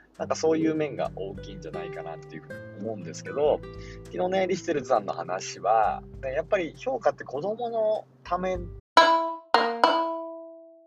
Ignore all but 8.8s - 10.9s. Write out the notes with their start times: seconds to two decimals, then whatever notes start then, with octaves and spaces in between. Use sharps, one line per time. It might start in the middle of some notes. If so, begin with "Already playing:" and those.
8.97 E4
9.54 A#3
9.84 E4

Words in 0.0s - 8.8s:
なんかそういう面が大きいんじゃないかなっていうふうに思うんですけど、昨日ね、リステルズさんの話は、ね、やっぱり評価って子供のため